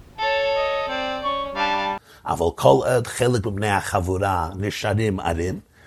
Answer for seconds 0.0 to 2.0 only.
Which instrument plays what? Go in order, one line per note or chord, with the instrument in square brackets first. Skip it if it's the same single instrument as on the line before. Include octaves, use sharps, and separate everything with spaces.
[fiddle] A4 C#5 [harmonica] A5
[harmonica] D#5
[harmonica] C4 [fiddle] D5
[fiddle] C#4 [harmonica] C#6
[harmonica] G3 D4 [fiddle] F5 A5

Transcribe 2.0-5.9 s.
אבל כל עוד חלק מבני החבורה נשארים ערים,